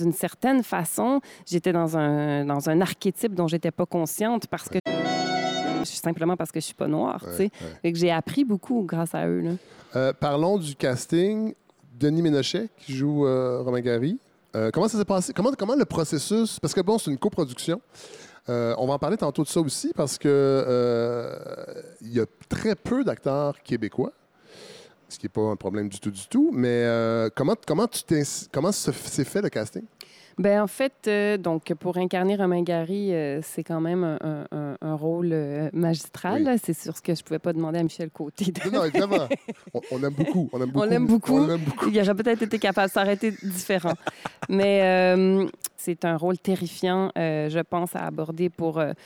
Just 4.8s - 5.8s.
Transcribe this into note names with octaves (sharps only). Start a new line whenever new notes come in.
C3 D#3 F#3 B3 E4 E5
F#5
F#5
E5
F#5
D#3 A3 C4 E4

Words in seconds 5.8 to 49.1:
je, simplement parce que je suis pas noire, tu sais. Ouais, que j'ai appris beaucoup grâce à eux, là. Euh, parlons du casting. Denis Ménochet qui joue euh, Romain Gary. Euh, comment ça s'est passé? Comment, le processus? Parce que bon, c'est une coproduction. Euh, on va en parler tantôt de ça aussi parce que il y a très peu d'acteurs québécois, ce qui n'est pas un problème du tout du tout. Mais comment comment tu comment se- s'est fait le casting? Ben en fait, euh, donc pour incarner Romain Gary, euh, c'est quand même un, un- un- un rôle euh, magistral. Oui. C'est sûr ce que je pouvais pas demander à Michel Côté. de- Non, évidemment. On, on aime beaucoup. On aime beaucoup. l'aime beaucoup. On l'aime beaucoup. Il aurait peut-être été capable, aurait été différent. Mais euh, c'est un rôle terrifiant, je pense, à aborder pour,